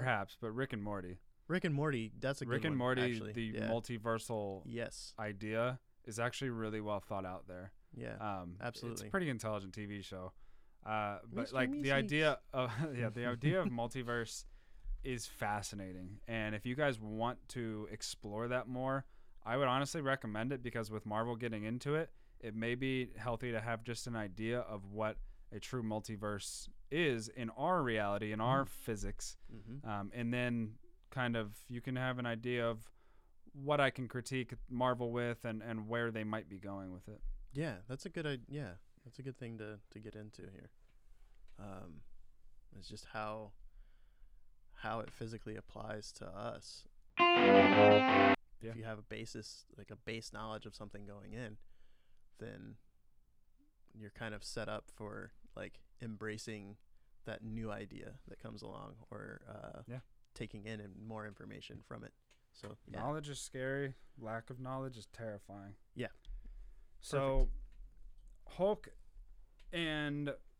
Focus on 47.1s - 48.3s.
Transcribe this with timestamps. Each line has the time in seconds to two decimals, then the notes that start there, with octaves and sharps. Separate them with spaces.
47.20 F4
47.36 G2 B3
47.54 F#2 D4
47.64 G2
47.72 G#2 C4
47.91 C4
48.08 G2 A3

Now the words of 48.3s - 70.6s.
Yeah. If you have a basis, like a base knowledge of something going in, then you're kind of set up for like embracing that new idea that comes along, or uh, Yeah. taking in and more information from it. So yeah, Knowledge is scary. Lack of knowledge is terrifying. Yeah. So Hulk and